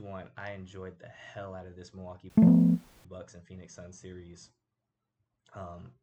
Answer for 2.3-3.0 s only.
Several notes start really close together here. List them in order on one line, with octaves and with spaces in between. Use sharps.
A3 F3 B3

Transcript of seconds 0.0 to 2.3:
want. I enjoyed the hell out of this Milwaukee